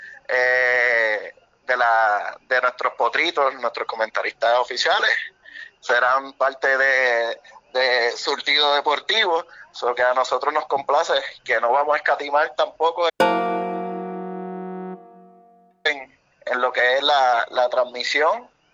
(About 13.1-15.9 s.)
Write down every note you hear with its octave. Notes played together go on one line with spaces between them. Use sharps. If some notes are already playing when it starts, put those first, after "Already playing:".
F#3 A#3 E4 C5 A5